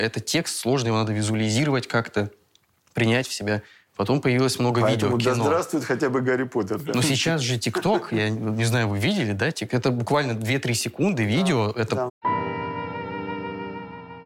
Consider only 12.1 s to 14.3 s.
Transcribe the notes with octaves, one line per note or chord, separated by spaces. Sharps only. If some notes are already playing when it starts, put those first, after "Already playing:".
F1 A#1 E2 G2 A#4 B5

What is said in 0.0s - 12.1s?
Это текст сложный, его надо визуализировать как-то, принять в себя. Потом появилось много Поэтому видео, да кино. здравствует хотя бы Гарри Поттер. да. Но сейчас же ТикТок, я не знаю, вы видели, да? тик- Это буквально 2-3 секунды видео, это да.